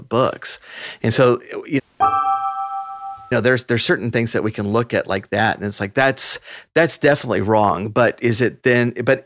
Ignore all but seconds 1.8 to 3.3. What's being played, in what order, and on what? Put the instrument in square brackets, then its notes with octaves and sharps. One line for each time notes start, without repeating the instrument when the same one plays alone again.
[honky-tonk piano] G5 D6 E6